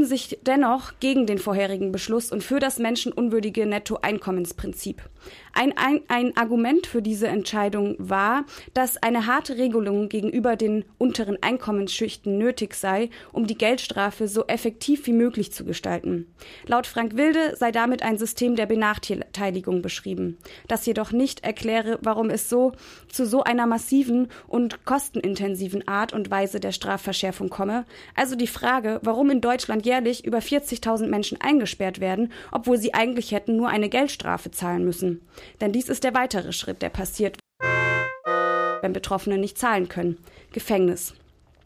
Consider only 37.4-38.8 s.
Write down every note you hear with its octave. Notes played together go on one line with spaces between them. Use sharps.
F2 B2 C5
F3 B4 D#5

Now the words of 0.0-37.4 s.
sich dennoch gegen den vorherigen Beschluss und für das menschenunwürdige Nettoeinkommensprinzip. Ein, ein, ein Argument für diese Entscheidung war, dass eine harte Regelung gegenüber den unteren Einkommensschichten nötig sei, um die Geldstrafe so effektiv wie möglich zu gestalten. Laut Frank Wilde sei damit ein System der Benachteiligung beschrieben, das jedoch nicht erkläre, warum es so zu so einer massiven und kostenintensiven Art und Weise der Strafverschärfung komme, also die Frage, warum in Deutschland jährlich über 40.000 Menschen eingesperrt werden, obwohl sie eigentlich hätten nur eine Geldstrafe zahlen müssen. Denn dies ist der weitere Schritt, der passiert,